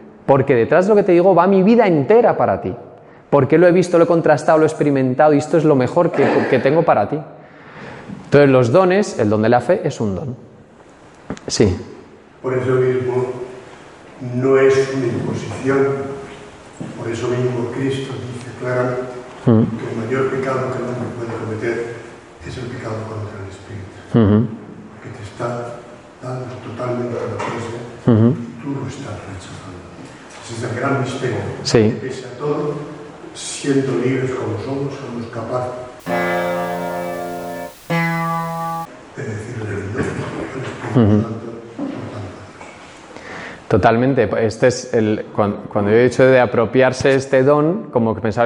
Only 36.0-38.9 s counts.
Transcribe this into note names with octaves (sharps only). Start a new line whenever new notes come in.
F2 A#2
E3